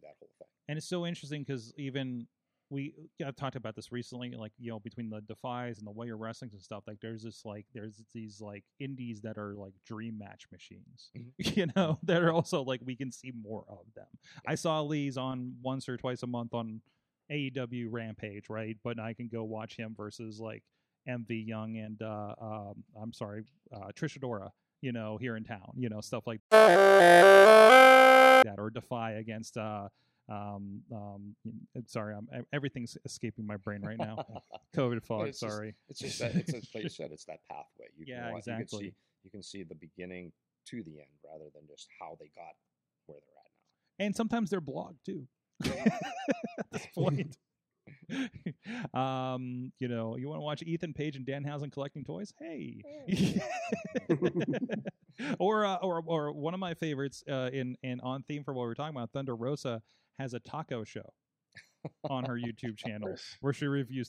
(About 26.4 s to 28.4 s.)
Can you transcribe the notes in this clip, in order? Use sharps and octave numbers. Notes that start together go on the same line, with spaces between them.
A3
F3
G3
F3
G3
A3
C4